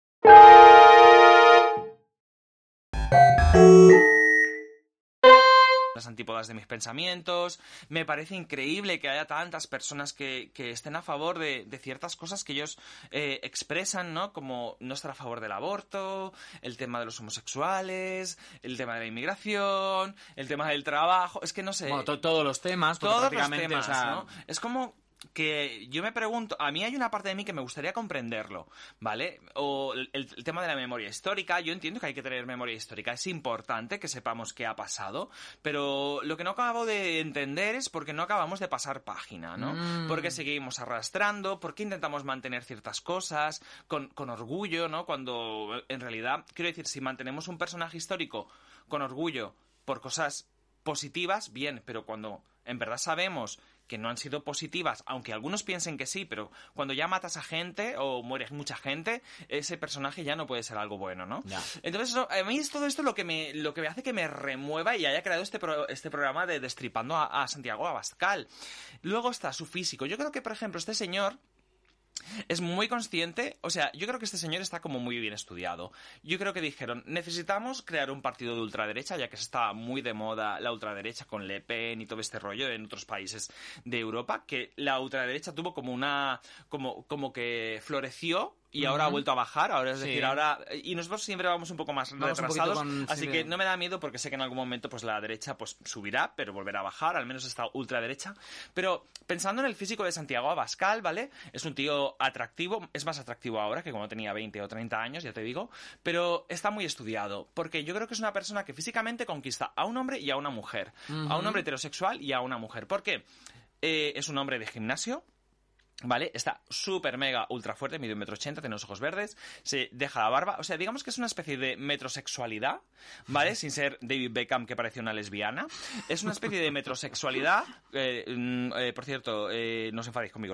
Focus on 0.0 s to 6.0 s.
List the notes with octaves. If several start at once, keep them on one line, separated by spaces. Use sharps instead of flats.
F4 A4 A#4 D#5 G#5 G6
G#1
C3 C#5 F5 F#5
G#1 D#2 G#6
F3 F#4 A4 E5 F#5
D#4 A4 A#6 B6
C5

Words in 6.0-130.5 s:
las antípodas de mis pensamientos. Me parece increíble que haya tantas personas que, que estén a favor de, de ciertas cosas que ellos eh, expresan, ¿no? Como no estar a favor del aborto, el tema de los homosexuales, el tema de la inmigración, el tema del trabajo. Es que no sé. Bueno, to- todos los temas, Todos los temas, o sea, ¿no? Es como que yo me pregunto, a mí hay una parte de mí que me gustaría comprenderlo, ¿vale? O el, el tema de la memoria histórica, yo entiendo que hay que tener memoria histórica, es importante que sepamos qué ha pasado, pero lo que no acabo de entender es por qué no acabamos de pasar página, ¿no? Mm. Porque seguimos arrastrando, por qué intentamos mantener ciertas cosas con, con orgullo, ¿no? Cuando en realidad, quiero decir, si mantenemos un personaje histórico con orgullo por cosas positivas, bien, pero cuando en verdad sabemos que no han sido positivas, aunque algunos piensen que sí, pero cuando ya matas a gente o muere mucha gente, ese personaje ya no puede ser algo bueno, ¿no? Ya. Entonces, a mí es todo esto lo que me, lo que me hace que me remueva y haya creado este, pro- este programa de Destripando a, a Santiago Abascal. Luego está su físico. Yo creo que, por ejemplo, este señor es muy consciente, o sea, yo creo que este señor está como muy bien estudiado. Yo creo que dijeron, necesitamos crear un partido de ultraderecha, ya que se está muy de moda la ultraderecha con Le Pen y todo este rollo en otros países de Europa, que la ultraderecha tuvo como una, como, como que floreció y ahora ha vuelto a bajar, ahora es Sí. decir, ahora y nosotros siempre vamos un poco más Vamos retrasados, con- así sí, que no me da miedo porque sé que en algún momento pues la derecha pues subirá, pero volverá a bajar, al menos esta ultraderecha. Pero pensando en el físico de Santiago Abascal, ¿vale? Es un tío atractivo, es más atractivo ahora que cuando tenía 20 o 30 años, ya te digo, pero está muy estudiado, porque yo creo que es una persona que físicamente conquista a un hombre y a una mujer, a un hombre heterosexual y a una mujer. ¿Por qué? Eh, es un hombre de gimnasio, ¿Vale? Está súper mega ultra fuerte, mide un metro ochenta, tiene los ojos verdes, se deja la barba, o sea, digamos que es una especie de metrosexualidad, ¿vale? Sin ser David Beckham que parece una lesbiana. Es una especie de metrosexualidad, eh, mm, eh, por cierto, eh, no os enfadéis conmigo,